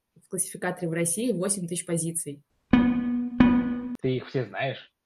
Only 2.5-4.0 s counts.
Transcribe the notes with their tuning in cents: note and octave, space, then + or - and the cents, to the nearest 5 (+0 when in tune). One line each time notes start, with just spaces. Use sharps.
B3 -25
B3 -20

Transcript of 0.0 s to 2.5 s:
в классификаторе в России 8 тысяч позиций.